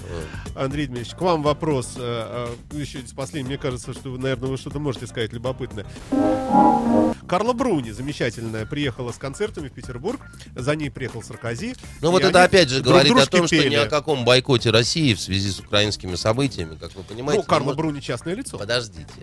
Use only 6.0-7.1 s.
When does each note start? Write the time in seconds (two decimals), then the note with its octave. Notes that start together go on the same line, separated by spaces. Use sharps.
6.12 G#2 C4
6.48 D#3 G3 A#3 C#4
6.86 G#2 A#3